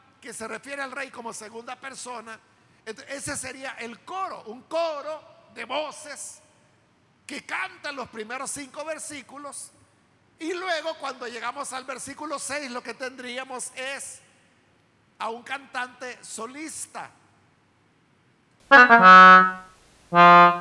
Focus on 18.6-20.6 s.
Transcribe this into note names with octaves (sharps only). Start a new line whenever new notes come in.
C#4
B3
A#3
F#3
F3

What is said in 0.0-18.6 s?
que se refiere al rey como segunda persona. ese sería el coro, un coro de voces que cantan los primeros cinco versículos. Y luego cuando llegamos al versículo 6 lo que tendríamos es a un cantante solista.